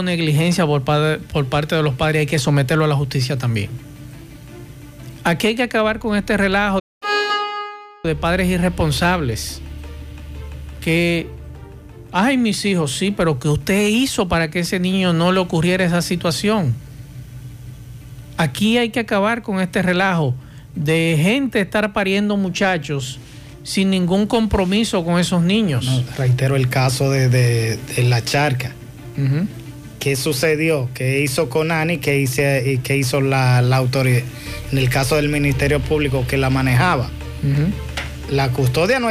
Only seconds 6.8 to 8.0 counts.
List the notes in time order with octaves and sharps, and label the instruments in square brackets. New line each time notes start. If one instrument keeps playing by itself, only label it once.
[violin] G#4